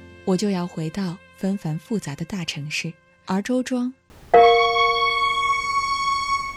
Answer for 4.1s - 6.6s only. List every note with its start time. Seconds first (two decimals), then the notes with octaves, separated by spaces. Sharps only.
4.34 A#4 F5 C#6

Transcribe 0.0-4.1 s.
我就要回到纷繁复杂的大城市，而周庄